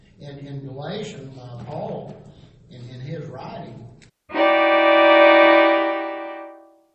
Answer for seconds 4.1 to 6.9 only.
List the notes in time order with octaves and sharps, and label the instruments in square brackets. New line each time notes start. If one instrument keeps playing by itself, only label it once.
[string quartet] D#4 E4 F#4 G4 D5